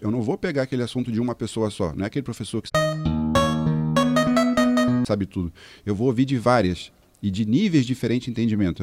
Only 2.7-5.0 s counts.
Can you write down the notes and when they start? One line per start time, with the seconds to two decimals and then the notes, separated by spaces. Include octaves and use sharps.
2.74 D#3 D#5
3.05 D#2
3.35 D#2 C#5
3.66 D#3
3.96 B3 C#5
4.16 D#5
4.27 B3
4.37 E5
4.57 B3 D#5
4.77 D#5
4.88 B2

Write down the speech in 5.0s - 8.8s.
sabe tudo. Eu vou ouvir de várias e de níveis diferentes de entendimento.